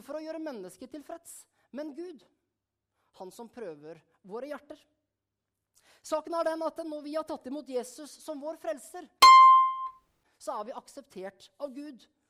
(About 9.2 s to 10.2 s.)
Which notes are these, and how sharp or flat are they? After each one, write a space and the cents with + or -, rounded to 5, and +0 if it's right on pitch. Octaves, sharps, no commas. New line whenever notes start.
C6 +5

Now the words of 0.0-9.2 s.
for å gjøre mennesket tilfreds, men Gud, han som prøver våre hjerter. Saken er den at når vi har tatt imot Jesus som vår frelser,